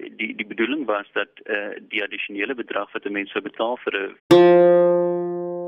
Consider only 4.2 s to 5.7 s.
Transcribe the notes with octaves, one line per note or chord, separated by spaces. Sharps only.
F3